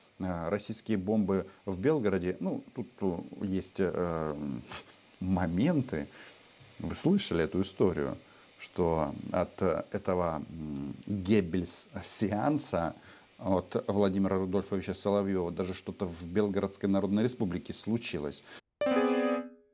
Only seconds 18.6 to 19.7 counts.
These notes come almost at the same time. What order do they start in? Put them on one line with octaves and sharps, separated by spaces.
D5 C4 B3 G#4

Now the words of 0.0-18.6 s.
а, российские бомбы в Белгороде. Ну, тут есть э, моменты. Вы слышали эту историю, что от этого Геббельс-сеанса от Владимира Рудольфовича Соловьева даже что-то в Белгородской Народной Республике случилось.